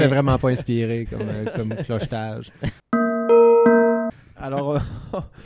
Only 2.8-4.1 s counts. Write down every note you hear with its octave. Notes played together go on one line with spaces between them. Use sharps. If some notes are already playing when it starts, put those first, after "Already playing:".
A#3
A#4
A#3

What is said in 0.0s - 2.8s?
C'est vraiment pas inspiré comme, comme clochetage.